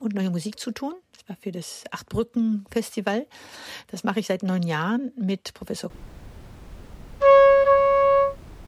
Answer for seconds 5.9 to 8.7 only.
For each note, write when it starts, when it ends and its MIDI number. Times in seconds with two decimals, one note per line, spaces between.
7.22 7.63 73
7.65 8.28 73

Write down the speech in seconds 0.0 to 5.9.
und neue Musik zu tun. Das war für das Achtbrücken-Festival. Das mache ich seit neun Jahren mit Professor